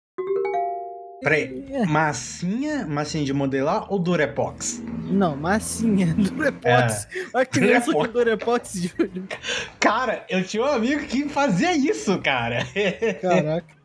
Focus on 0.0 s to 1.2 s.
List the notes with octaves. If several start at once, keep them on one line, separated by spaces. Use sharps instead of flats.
F#4
G4
A#4
G#5
F5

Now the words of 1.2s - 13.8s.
Peraí. É. Massinha, massinha de modelar ou Durepox? Não, massinha, Durepox. A criança com Durepox, Júlio. Cara, eu tinha um amigo que fazia isso, cara. Caraca.